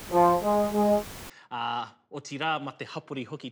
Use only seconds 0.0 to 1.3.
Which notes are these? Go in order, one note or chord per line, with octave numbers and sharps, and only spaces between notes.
F3
G#3
G#3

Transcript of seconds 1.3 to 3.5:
uh, o ti rā ma te hapuri hoki.